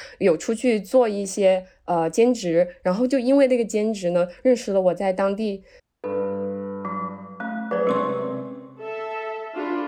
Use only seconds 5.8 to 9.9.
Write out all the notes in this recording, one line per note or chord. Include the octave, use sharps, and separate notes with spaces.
G2 A4 B4
F#3
A3 C#4
F#3 G#4 B4 C5 D5
C3 G#3 C#4 A#4 C6 C#6
A4 E5
D4 F4 F#4 G#4 B4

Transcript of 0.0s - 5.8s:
有出去做一些呃兼职，然后就因为那个兼职呢，认识了我在当地